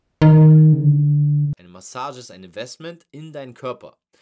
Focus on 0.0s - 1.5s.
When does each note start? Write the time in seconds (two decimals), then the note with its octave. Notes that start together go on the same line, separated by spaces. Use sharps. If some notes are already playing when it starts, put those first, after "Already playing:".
0.22 D#3
0.73 C#3
0.82 D3